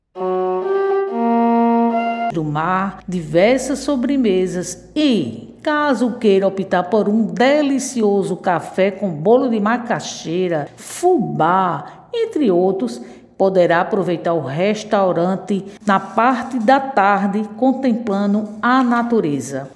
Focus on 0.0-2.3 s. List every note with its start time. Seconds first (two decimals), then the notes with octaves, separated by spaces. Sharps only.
0.17 F#3
0.65 G4
1.11 A#3
1.93 F5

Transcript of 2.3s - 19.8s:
do mar, diversas sobremesas e Caso queira optar por um delicioso café com bolo de macaxeira, fubá, entre outros, poderá aproveitar o restaurante na parte da tarde, contemplando a natureza.